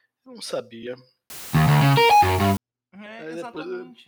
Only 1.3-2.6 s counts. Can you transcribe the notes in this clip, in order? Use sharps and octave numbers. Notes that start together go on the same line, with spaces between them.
D#2
D2
C#3
A#4
G#5
F#2
G2